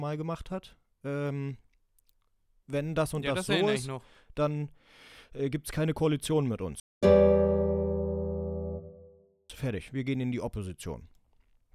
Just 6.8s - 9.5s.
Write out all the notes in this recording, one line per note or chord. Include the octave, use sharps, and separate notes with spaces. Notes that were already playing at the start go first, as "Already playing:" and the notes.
E2 G3 C#5 D5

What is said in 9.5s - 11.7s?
Fertig. Wir gehen in die Opposition.